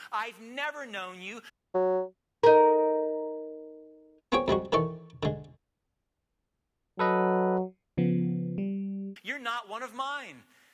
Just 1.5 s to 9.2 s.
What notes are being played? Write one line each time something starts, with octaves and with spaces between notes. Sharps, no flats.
F#3
D#4 A#4
B3 C4 F4 G#4 C#5 G5
F2 G3 G#3 F#4
D#3 E3 A4 D5 C#6
D3 G#3
F#3 A4 B4 D#5
C#3 F3 B3
G3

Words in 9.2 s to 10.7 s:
You're not one of mine.